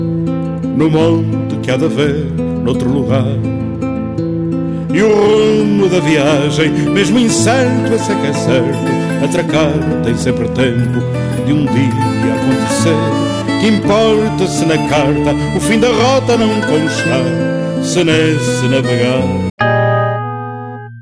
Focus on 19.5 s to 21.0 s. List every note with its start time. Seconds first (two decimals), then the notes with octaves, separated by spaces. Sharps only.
19.61 A#2 G3 G#4 D#5 G6
20.20 B3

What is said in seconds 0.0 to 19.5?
no monte que há de haver noutro lugar. E o rumo da viagem, mesmo incerto, esse é que certo, atracar tem sempre tempo de um dia acontecer. Que importa se na carta o fim da rota não constar, se nesse navegar